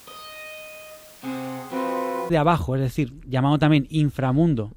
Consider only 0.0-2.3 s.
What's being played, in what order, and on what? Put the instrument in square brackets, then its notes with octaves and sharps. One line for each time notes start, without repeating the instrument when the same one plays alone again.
[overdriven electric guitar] D#5
[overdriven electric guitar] C3 [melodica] C4 G#4 F#5
[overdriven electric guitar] F2 [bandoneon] C4 F#4 [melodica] F4 B4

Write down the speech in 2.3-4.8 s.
de abajo, es decir, llamado también inframundo.